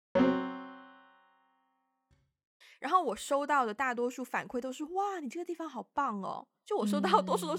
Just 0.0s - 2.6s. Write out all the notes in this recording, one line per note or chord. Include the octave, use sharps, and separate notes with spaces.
F#3 C4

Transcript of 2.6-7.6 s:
然后我收到的大多数反馈都是哇，你这个地方好棒哦，就我收到多数都嗯。